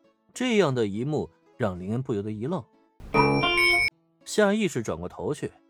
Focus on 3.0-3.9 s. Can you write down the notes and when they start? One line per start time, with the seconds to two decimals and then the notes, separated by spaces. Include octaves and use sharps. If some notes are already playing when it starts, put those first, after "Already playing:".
3.14 C#2 A4 A5 B5 D7
3.43 F4
3.57 C#7